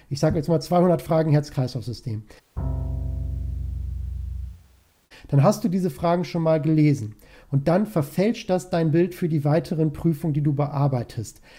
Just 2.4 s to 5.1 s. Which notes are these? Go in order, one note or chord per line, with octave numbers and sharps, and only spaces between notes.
B1 F2 C3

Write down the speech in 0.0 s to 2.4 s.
Ich sage jetzt mal 200 Fragen Herz-Kreislauf-System.